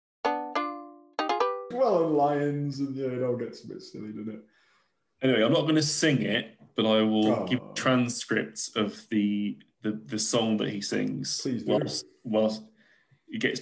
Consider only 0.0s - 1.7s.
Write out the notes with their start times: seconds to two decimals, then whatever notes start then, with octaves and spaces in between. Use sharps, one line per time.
0.25 B3 D4
0.55 D4 F4
1.19 D#4 G4
1.29 F4 G#4
1.40 G4 B4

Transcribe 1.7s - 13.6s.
well, and lions, and yeah, it all gets a bit silly, doesn't it? Anyway, I'm not going to sing it, but I will Oh. give transcripts of the, the the song that he sings. Please do. Whilst, whilst he gets